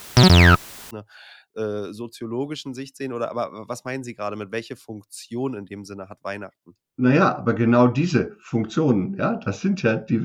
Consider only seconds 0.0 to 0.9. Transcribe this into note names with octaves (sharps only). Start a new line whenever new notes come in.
B2
F#3
F2